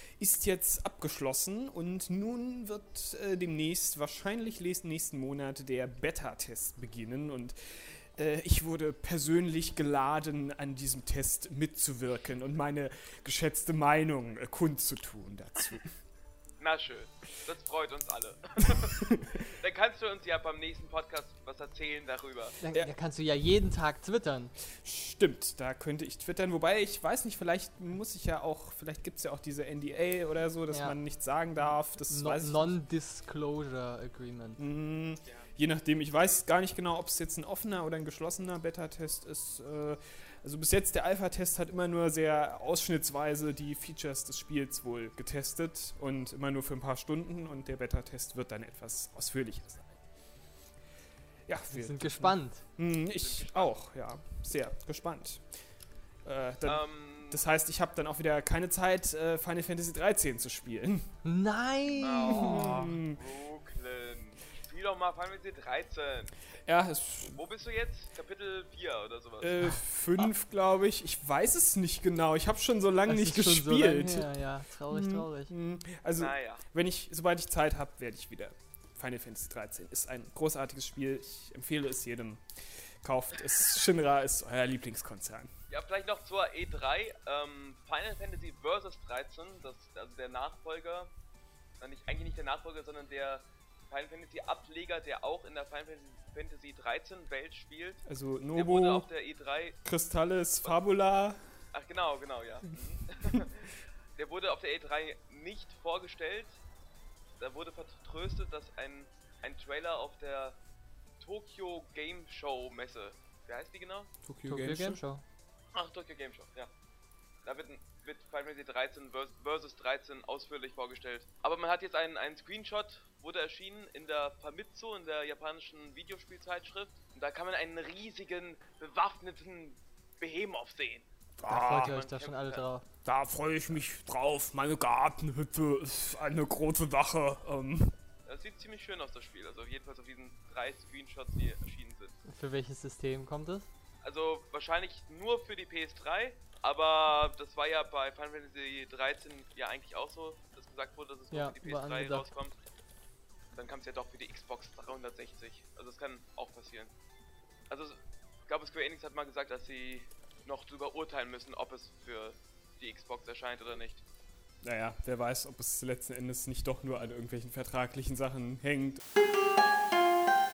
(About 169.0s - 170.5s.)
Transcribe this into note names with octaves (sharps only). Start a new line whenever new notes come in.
G#4
G4
G#5
F4
G5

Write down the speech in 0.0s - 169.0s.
ist jetzt abgeschlossen und nun wird äh, demnächst, wahrscheinlich nächsten Monat, der Beta-Test beginnen und äh, ich wurde persönlich geladen, an diesem Test mitzuwirken und meine geschätzte Meinung äh, kundzutun dazu. Na schön, das freut uns alle. Dann kannst du uns ja beim nächsten Podcast was erzählen darüber. Dann, Ja. Da kannst du ja jeden Tag twittern. Stimmt, da könnte ich twittern. Wobei ich weiß nicht, vielleicht muss ich ja auch, vielleicht gibt es ja auch diese NDA oder so, dass Ja. man nichts sagen darf. Das No Non-Disclosure Agreement. Hm, Je nachdem, ich weiß gar nicht genau, ob es jetzt ein offener oder ein geschlossener Beta-Test ist. Äh, Also bis jetzt der Alpha-Test hat immer nur sehr ausschnittsweise die Features des Spiels wohl getestet und immer nur für ein paar Stunden und der Beta-Test wird dann etwas ausführlicher sein. Ja, Wir sind gespannt. Hm, ich auch, ja. Sehr gespannt. Äh, dann, Ähm, das heißt, ich habe dann auch wieder keine Zeit, äh, Final Fantasy 13 zu spielen. Nein! oh, Hm, Brooklyn. Spiel doch mal Final Fantasy 13. ja, es Wo bist du jetzt? Kapitel 4 oder sowas? äh, fünf, glaube ich. Ich weiß es nicht genau. Ich habe schon so lange Das nicht ist schon so gespielt. her, ja, traurig, traurig. Hm, Also, naja. wenn ich, sobald ich Zeit habe, werde ich wieder Final Fantasy 13 ist ein großartiges Spiel. Ich empfehle es jedem. Kauft es. Shinra ist euer Lieblingskonzern. Ja, vielleicht noch zur E3. Ähm, Final Fantasy Versus 13, das, also der Nachfolger, na, nicht, eigentlich nicht der Nachfolger, sondern der Final Fantasy Ableger, der auch in der Final Fantasy 13 Welt spielt. Also Der wurde Novo, auf der E3 Crystallis, Fabula. Ach genau, genau, ja. Mhm. Der wurde auf der E3 nicht vorgestellt. Da wurde vertröstet, dass ein, ein Trailer auf der Tokyo Game Show Messe. Wie heißt die genau? Tokyo, Tokyo Game, Game Show. Show. Ach, Tokyo Game Show, ja. Da wird, wird Final Fantasy 13 vers- versus 13 ausführlich vorgestellt. Aber man hat jetzt einen, einen Screenshot, wurde erschienen in der Famitsu, in der japanischen Videospielzeitschrift. Und da kann man einen riesigen, bewaffneten Behemoth sehen. Da freut ihr euch da schon alle drauf. Da freue ich mich drauf. Meine Gartenhütte ist eine große Sache. Ähm, Das sieht ziemlich schön aus, das Spiel. Also jedenfalls auf diesen drei Screenshots, die erschienen sind. Für welches System kommt es? Also wahrscheinlich nur für die PS3, aber das war ja bei Final Fantasy 13 ja eigentlich auch so, dass gesagt wurde, dass es nur Ja, für die war PS3 angedacht. rauskommt. Dann kam es ja doch für die Xbox 360. Also das kann auch passieren. Also ich glaube, Square Enix hat mal gesagt, dass sie noch drüber urteilen müssen, ob es für die Xbox erscheint oder nicht. Naja, wer weiß, ob es letzten Endes nicht doch nur an irgendwelchen vertraglichen Sachen hängt